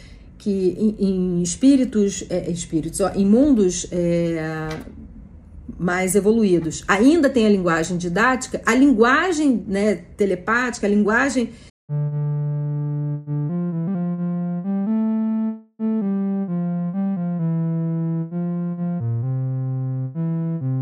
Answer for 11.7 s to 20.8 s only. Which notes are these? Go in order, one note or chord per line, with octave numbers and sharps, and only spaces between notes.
D3
D3
D3
F3
E3
G3
F3
F3
G3
A3
A3
G3
F3
G3
F3
E3
F3
F3
A#2
C3
E3
C3